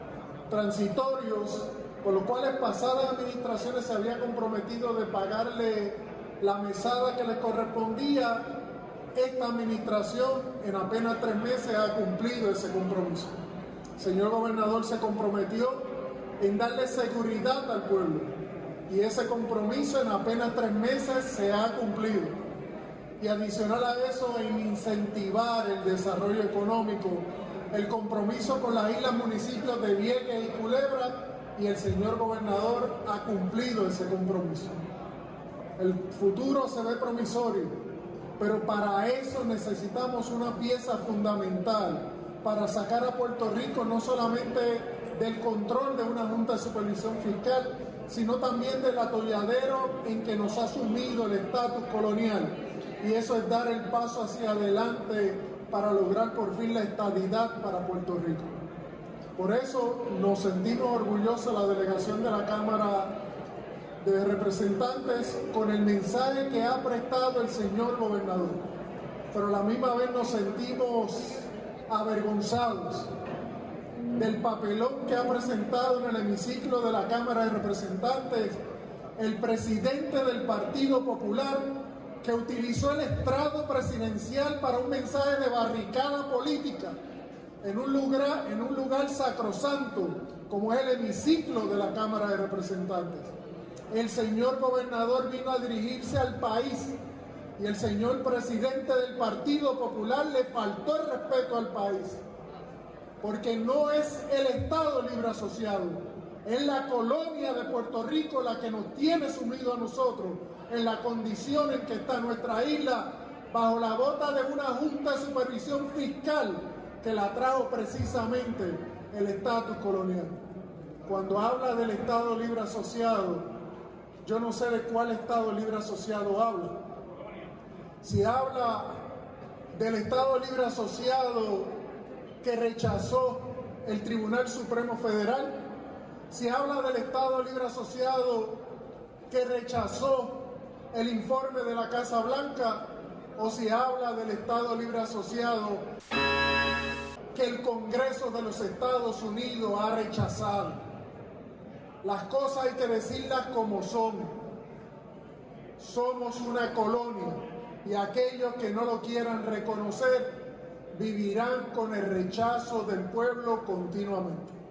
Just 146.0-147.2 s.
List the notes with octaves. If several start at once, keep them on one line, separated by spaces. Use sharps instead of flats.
D#2 C#3 E6 G#6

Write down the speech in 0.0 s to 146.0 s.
transitorios con lo cual en pasadas administraciones se había comprometido de pagarle la mesada que le correspondía. Esta administración en apenas tres meses ha cumplido ese compromiso. Señor gobernador se comprometió en darle seguridad al pueblo y ese compromiso en apenas tres meses se ha cumplido. Y adicional a eso, en incentivar el desarrollo económico, el compromiso con las islas municipios de Vieques y Culebra y el señor gobernador ha cumplido ese compromiso. El futuro se ve promisorio, pero para eso necesitamos una pieza fundamental para sacar a Puerto Rico no solamente del control de una Junta de Supervisión Fiscal, sino también del atolladero en que nos ha sumido el estatus colonial. Y eso es dar el paso hacia adelante para lograr por fin la estabilidad para Puerto Rico. Por eso nos sentimos orgullosos la delegación de la Cámara de Representantes con el mensaje que ha prestado el señor gobernador. Pero a la misma vez nos sentimos avergonzados del papelón que ha presentado en el hemiciclo de la Cámara de Representantes el presidente del Partido Popular que utilizó el estrado presidencial para un mensaje de barricada política en un lugar, en un lugar sacrosanto como es el hemiciclo de la Cámara de Representantes. El señor gobernador vino a dirigirse al país y el señor presidente del Partido Popular le faltó el respeto al país, porque no es el Estado libre asociado, es la colonia de Puerto Rico la que nos tiene sumido a nosotros en la condición en que está nuestra isla bajo la bota de una junta de supervisión fiscal que la trajo precisamente el estatus colonial. Cuando habla del Estado libre asociado, yo no sé de cuál Estado libre asociado habla. Si habla del Estado libre asociado que rechazó el Tribunal Supremo Federal, si habla del Estado libre asociado que rechazó el informe de la Casa Blanca, o si habla del Estado libre asociado